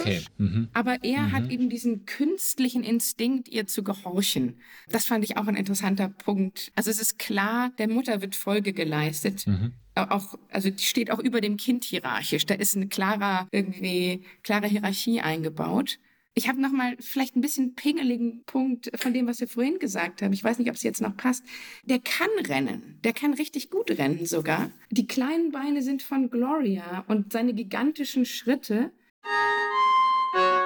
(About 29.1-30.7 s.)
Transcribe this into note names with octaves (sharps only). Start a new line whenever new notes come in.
G#4 A#5
C6
F#4 C#5